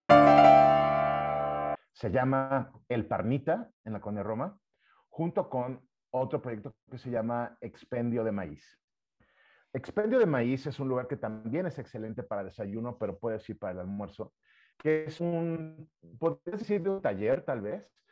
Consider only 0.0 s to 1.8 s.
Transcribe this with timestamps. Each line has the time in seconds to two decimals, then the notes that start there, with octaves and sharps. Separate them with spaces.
0.09 D2 D3 D5 F5
0.27 E5 G5
0.38 F5
0.44 E5 G5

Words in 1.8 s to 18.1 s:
Se llama El Parnita, en la Colonia Roma, junto con otro proyecto que se llama Expendio de Maíz. Expendio de Maíz es un lugar que también es excelente para desayuno, pero puede ser para el almuerzo, que es un, podrías decir, de un taller tal vez,